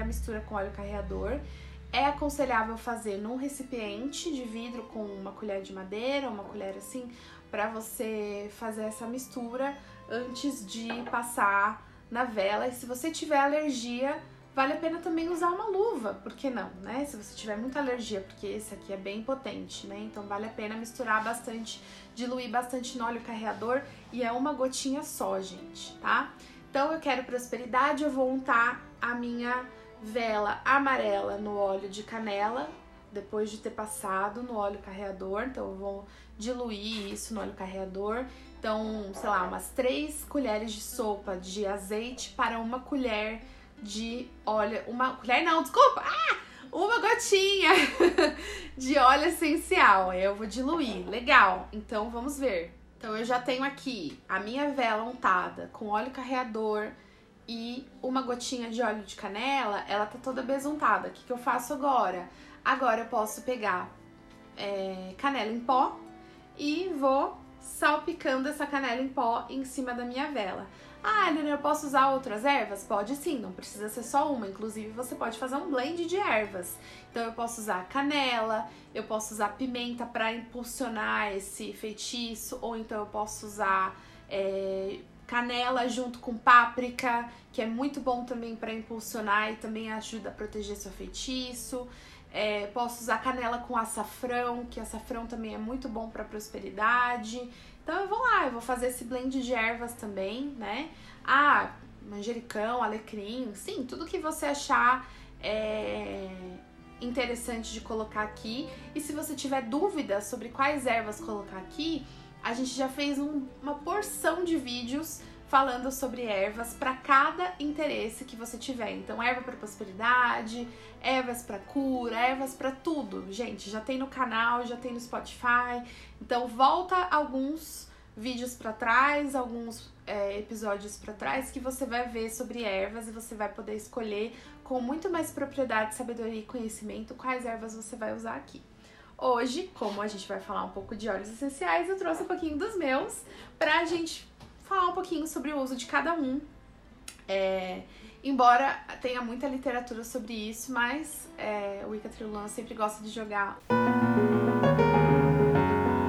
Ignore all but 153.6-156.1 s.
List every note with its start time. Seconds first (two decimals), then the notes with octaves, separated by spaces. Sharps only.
153.70 A#2 B4
153.87 B3
154.02 A#2
154.17 G#3
154.32 A#2
154.47 B3
154.63 D#2 C#5
154.78 G#3 A#4
154.94 D#2 G#4
155.08 C#3
155.25 D#2
155.39 G#3
155.55 F#2
155.70 G#3
155.86 B3